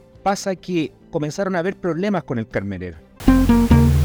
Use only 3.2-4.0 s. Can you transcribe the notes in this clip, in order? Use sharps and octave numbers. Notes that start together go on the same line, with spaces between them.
F1 C4
A#3
D#2 C#3 A#3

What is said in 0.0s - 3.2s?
Pasa que comenzaron a haber problemas con el Carmener